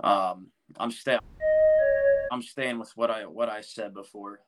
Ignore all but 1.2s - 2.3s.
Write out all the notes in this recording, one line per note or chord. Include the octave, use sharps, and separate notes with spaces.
D#5
C#5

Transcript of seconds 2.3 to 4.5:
I'm staying with what I what I said before.